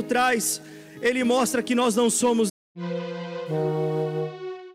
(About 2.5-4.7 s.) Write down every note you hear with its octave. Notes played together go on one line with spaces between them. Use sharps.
F3 B4 C5
D#3 F#4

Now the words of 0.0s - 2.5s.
traz. Ele mostra que nós não somos